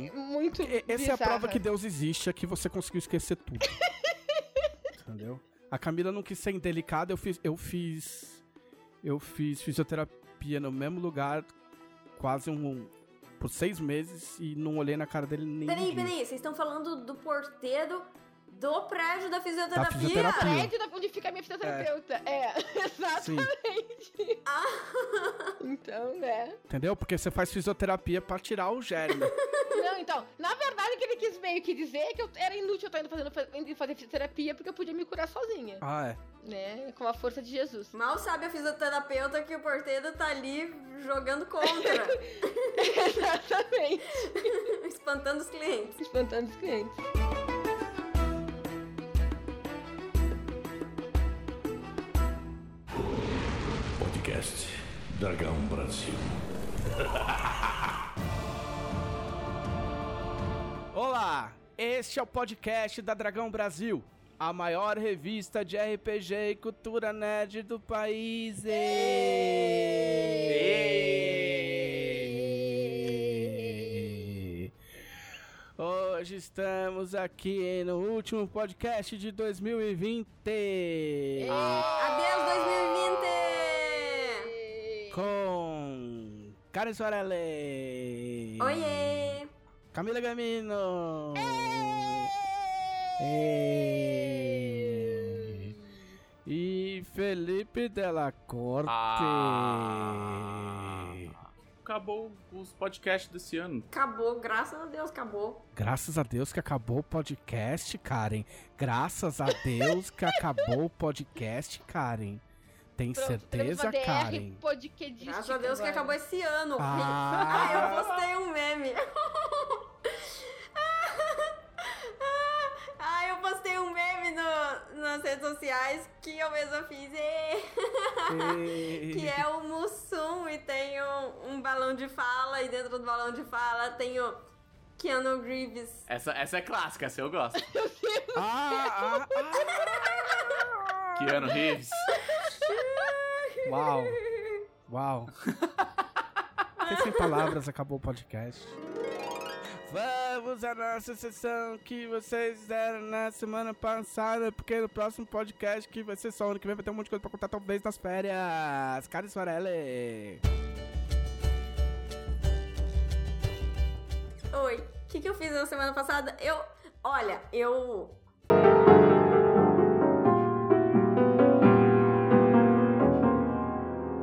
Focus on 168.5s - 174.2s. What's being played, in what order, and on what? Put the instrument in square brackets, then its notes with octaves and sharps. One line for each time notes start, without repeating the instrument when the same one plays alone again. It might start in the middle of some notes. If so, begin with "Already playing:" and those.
Already playing: [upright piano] G2 D3 F3 A3 G#4 A#4 D#5 E5
G4 A4
G2 D3 F3 A3 F#4 G#4
G4 A4
G4 A4
G2 D3 F3 A3 G4 A4
F#4 G#4
C#4 D#4
A#2 G3 F4 G4
E4 F#4
A#2 G3
B3
B3 C#4
A#2 G3
A#2 G3 B3
A#3
B3
E2 B2 G#3 B3 C#4
A#3 C4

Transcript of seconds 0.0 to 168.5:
Muito Essa bizarra. é a prova que Deus existe, é que você conseguiu esquecer tudo. Entendeu? A Camila não quis ser indelicada, eu fiz. Eu fiz eu fiz fisioterapia no mesmo lugar quase um, por seis meses e não olhei na cara dele nem. Peraí, peraí, vocês estão falando do porteiro do prédio da fisioterapia? Da fisioterapia. prédio onde fica a minha fisioterapeuta. É, é exatamente. Ah. Então, né? Entendeu? Porque você faz fisioterapia pra tirar o germe. Não, então, na verdade, o que ele quis meio que dizer é que eu, era inútil eu estar indo, fazendo, indo fazer fisioterapia porque eu podia me curar sozinha. Ah, é. Né? Com a força de Jesus. Mal sabe a fisioterapeuta que o porteiro tá ali jogando contra. Exatamente. Espantando os clientes. Espantando os clientes. Podcast Dragão Brasil. Olá, este é o podcast da Dragão Brasil. a maior revista de RPG e cultura nerd do país. Hoje estamos aqui no último podcast de 2020. Adeus 2020! Com Karen Soarelli. Oiê! Camila Gamino. E Felipe Della Corte. Ah. Acabou os podcasts desse ano. Acabou, graças a Deus, acabou. Graças a Deus que acabou o podcast, Karen. Graças a Deus que acabou o podcast, Karen. Tem Pronto, certeza, DR Karen? Graças a Deus que agora. acabou esse ano. Ah. Ah, eu postei um meme. Ah, eu postei um meme no, nas redes sociais que eu mesma fiz. Que é o Mussum e tem um, um balão de fala e dentro do balão de fala tem o Keanu Reeves. Essa, essa é clássica, essa eu gosto. Ah, ah, ah. Keanu Reeves. Uau. Uau. Sem palavras, acabou o podcast. Vamos à nossa sessão que vocês fizeram na semana passada, porque no próximo podcast, que vai ser só ano que vem, vai ter um monte de coisa pra contar, talvez nas férias. Cara Soarelli. Oi, o que, que eu fiz na semana passada? Eu. Olha, eu.